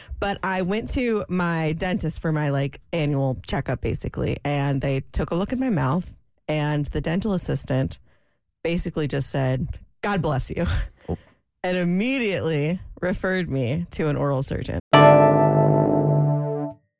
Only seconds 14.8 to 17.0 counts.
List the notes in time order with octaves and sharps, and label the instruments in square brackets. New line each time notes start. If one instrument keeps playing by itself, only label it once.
[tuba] G#1 [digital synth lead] D3 [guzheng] D5 [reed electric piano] E5 A5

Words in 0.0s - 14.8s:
But I went to my dentist for my like annual checkup basically. And they took a look at my mouth and the dental assistant basically just said, God bless you. Oh. And immediately referred me to an oral surgeon.